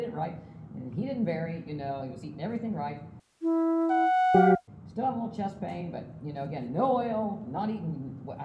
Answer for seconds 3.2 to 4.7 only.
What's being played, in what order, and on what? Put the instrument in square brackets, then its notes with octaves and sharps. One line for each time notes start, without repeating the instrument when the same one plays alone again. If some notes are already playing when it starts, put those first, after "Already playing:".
[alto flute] E4
[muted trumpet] F#5
[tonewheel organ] F#3 G4 [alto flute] F5